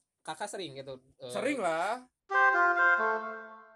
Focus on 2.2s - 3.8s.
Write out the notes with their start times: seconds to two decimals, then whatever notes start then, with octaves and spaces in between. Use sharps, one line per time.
2.30 G4 C5
2.53 F4
2.76 C5 F5
2.98 A3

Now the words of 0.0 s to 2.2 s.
kakak sering gitu eh, sering lah